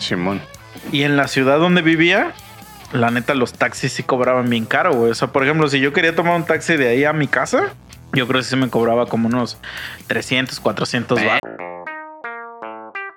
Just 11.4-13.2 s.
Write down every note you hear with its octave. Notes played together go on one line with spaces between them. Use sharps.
A1
F2
D#4
A#3
A2
G4